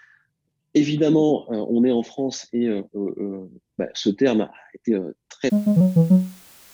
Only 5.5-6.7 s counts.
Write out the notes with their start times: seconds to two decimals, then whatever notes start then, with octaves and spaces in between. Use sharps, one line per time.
5.52 G#3
5.66 G#3
5.76 E3
5.81 F#3
5.96 E3
6.10 F#3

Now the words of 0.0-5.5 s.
Évidemment, euh, on est en France et bah, ce terme a été